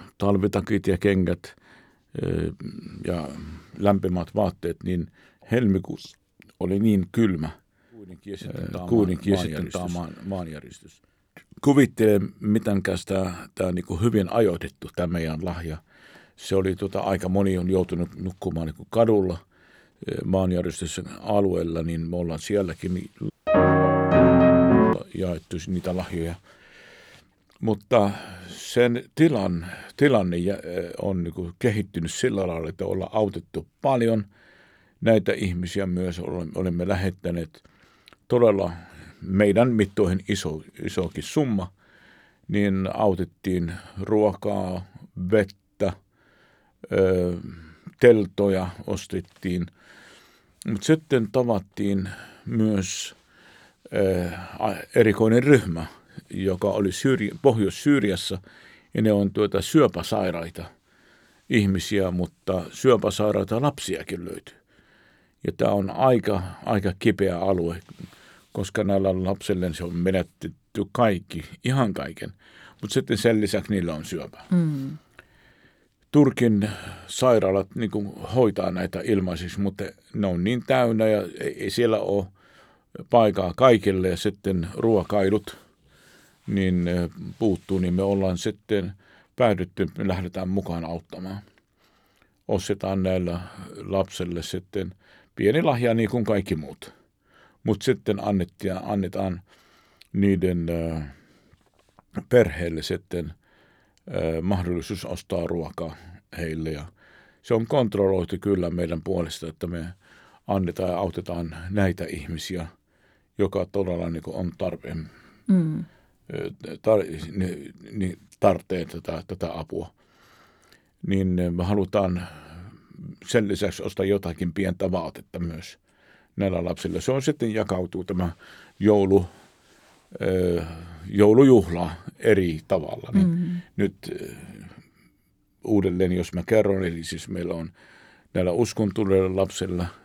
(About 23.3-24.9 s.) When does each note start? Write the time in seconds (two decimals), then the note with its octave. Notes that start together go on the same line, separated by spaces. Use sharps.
23.47 D#5
23.54 F#2 D#3 F#3 C#5
23.83 C#5
24.11 F2 C3 F#3 D#5
24.40 D#5
24.69 A2 F#3